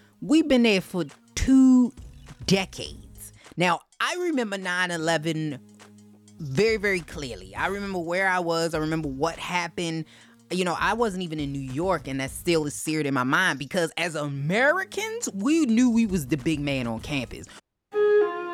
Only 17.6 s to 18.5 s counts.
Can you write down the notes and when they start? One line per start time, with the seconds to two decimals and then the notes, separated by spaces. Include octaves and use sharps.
17.93 G#4
18.21 F4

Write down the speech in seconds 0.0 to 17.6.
we've been there for two decades. Now, I remember 9 11 very, very clearly. I remember where I was, I remember what happened. You know, I wasn't even in New York, and that still is seared in my mind because as Americans, we knew we was the big man on campus.